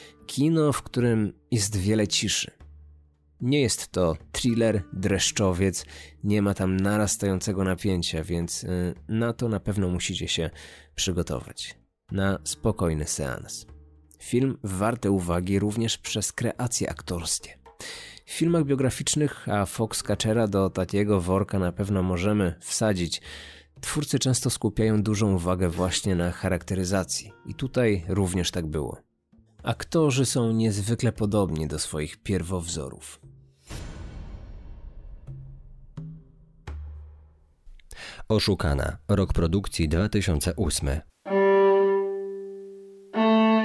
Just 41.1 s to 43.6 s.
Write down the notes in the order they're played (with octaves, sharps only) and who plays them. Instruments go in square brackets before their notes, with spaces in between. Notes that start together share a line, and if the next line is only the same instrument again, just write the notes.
[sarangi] G3
A3